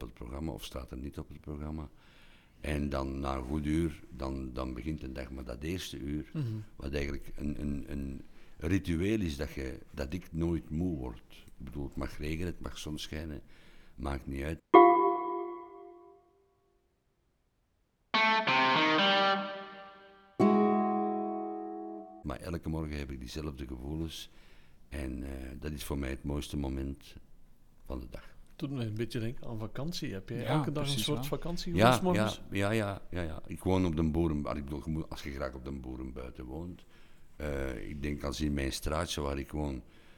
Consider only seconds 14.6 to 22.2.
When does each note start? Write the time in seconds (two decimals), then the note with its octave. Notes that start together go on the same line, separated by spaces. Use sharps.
14.74 F4 G4 F5
18.15 A3
18.48 C3
18.76 D#3
18.99 G3
20.40 G#3 E4 F#4